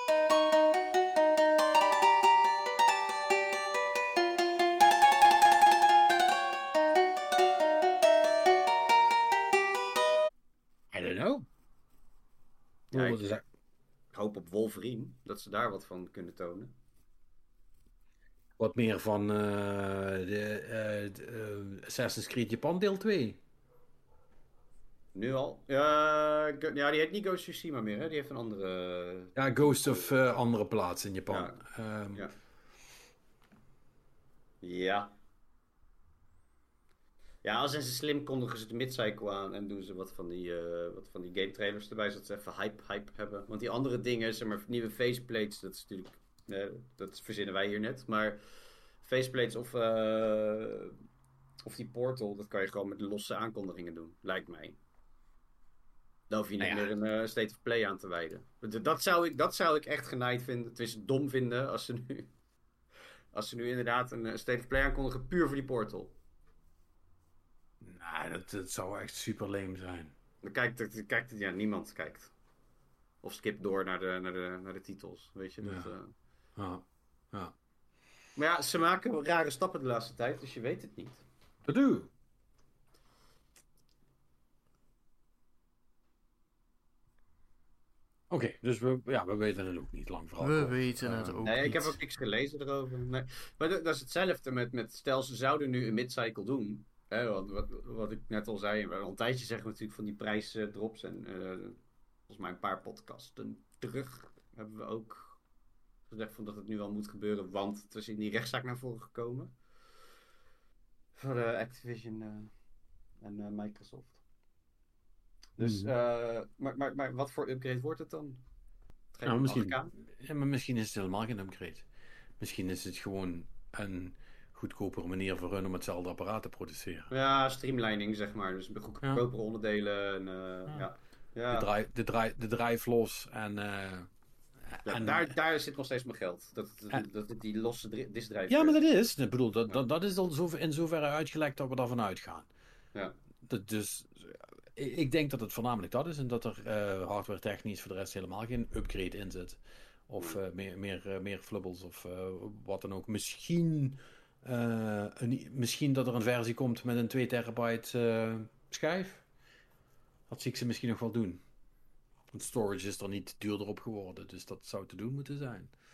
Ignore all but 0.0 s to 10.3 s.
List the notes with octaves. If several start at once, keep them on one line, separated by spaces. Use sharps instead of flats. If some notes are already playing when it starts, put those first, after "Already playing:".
Already playing: B4
D#4
D#4 C#6
D#4
F#4
F#4
D#4
D#4
D5 C6
A#5
G4 B5
A5
G4 A#5
G4 A#5
D5
B4
A#5
G4 A5
D5
G4
D5
B4
B4
F4
F4
F4
F4 G#5
A5
C#5 G#5
A5
F4 G#5
A5
F4 G#5
A5
G#5
F4
A5
G#5
F4
F4 G5
F#5
C#5 G5
C#5
D#4
F#4
D5
F#5
F#4 F5
D#4
F#4
D#4 E5
D5
F#4
A#4
A#4
A#4
G4
G4
B4
B4 D#5